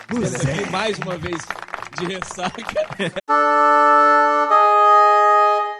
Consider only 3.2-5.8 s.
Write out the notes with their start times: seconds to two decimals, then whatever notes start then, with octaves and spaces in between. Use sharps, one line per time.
3.29 D4 A4
4.50 G#4 D#5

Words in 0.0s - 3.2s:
Zé. Aqui mais uma vez de ressaca.